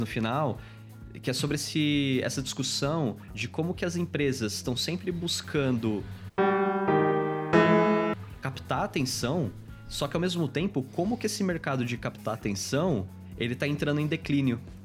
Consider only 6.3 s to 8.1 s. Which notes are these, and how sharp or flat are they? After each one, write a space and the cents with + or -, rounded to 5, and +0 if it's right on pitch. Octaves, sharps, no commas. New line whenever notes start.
G3 +0 F#4 +40
D#3 -5 G4 +0
E3 +20 G#3 +45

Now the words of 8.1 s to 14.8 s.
captar atenção, só que ao mesmo tempo, como que esse mercado de captar atenção, ele está entrando em declínio.